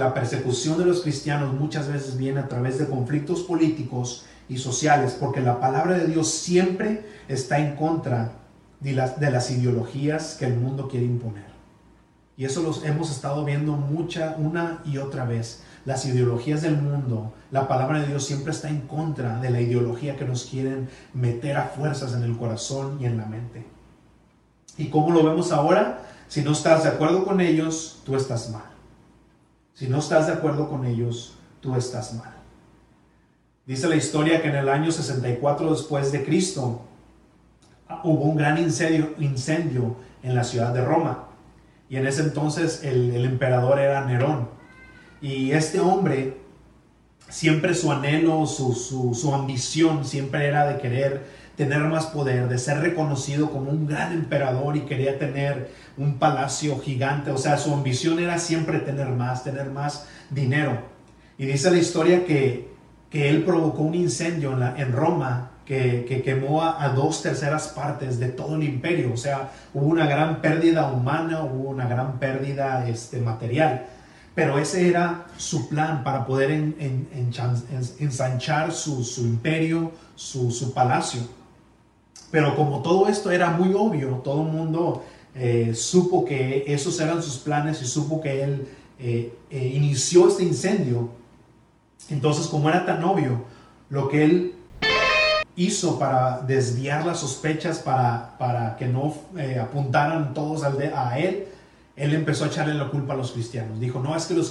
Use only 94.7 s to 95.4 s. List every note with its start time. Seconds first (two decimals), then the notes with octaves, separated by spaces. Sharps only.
94.83 A4
94.90 C5
94.97 E5
95.03 C5
95.10 D#5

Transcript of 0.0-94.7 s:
la persecución de los cristianos muchas veces viene a través de conflictos políticos y sociales, porque la palabra de Dios siempre está en contra de las, de las ideologías que el mundo quiere imponer. Y eso los hemos estado viendo mucha, una y otra vez. Las ideologías del mundo, la palabra de Dios siempre está en contra de la ideología que nos quieren meter a fuerzas en el corazón y en la mente. ¿Y cómo lo vemos ahora? Si no estás de acuerdo con ellos, tú estás mal. Si no estás de acuerdo con ellos, tú estás mal. Dice la historia que en el año 64 después de Cristo hubo un gran incendio, incendio en la ciudad de Roma. Y en ese entonces el, emperador era Nerón. Y este hombre, siempre su anhelo, su, su, ambición, siempre era de querer tener más poder, de ser reconocido como un gran emperador y quería tener un palacio gigante. O sea, su ambición era siempre tener más, tener más dinero. Y dice la historia que, que él provocó un incendio en, la, en Roma que, quemó a, dos terceras partes de todo el imperio. O sea, hubo una gran pérdida humana, hubo una gran pérdida este, material. Pero ese era su plan para poder ensanchar su, imperio, su, palacio. Pero como todo esto era muy obvio, todo el mundo eh, supo que esos eran sus planes y supo que él eh, eh, inició este incendio. Entonces, como era tan obvio, lo que él